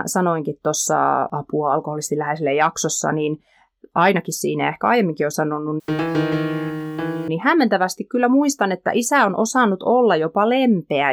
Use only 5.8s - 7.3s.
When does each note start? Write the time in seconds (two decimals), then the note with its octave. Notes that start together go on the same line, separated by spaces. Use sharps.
5.88 D#3
5.99 E3
6.15 D#3
6.32 D#3
6.99 E3